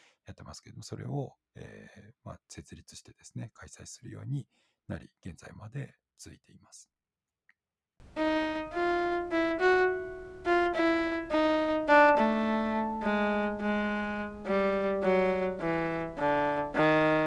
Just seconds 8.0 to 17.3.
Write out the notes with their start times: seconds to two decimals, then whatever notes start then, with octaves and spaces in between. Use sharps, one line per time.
8.17 D#4
8.73 F4
9.31 E4
9.60 F#4
10.46 F4
10.74 E4
11.31 D#4
11.89 D4
12.17 A3
13.03 G#3
13.61 G#3
14.46 G3
15.03 F#3
15.61 E3
16.18 D3
16.75 D#3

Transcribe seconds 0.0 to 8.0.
やってますけども、それを、えー、まあ、設立してですね、開催するようになり、現在まで続いています。